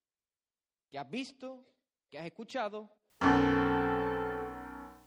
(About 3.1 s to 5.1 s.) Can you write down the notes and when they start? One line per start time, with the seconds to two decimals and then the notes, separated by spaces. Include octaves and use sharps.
3.21 B1 F#2 C4 A4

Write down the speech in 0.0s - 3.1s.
¿Qué has visto? ¿Qué has escuchado?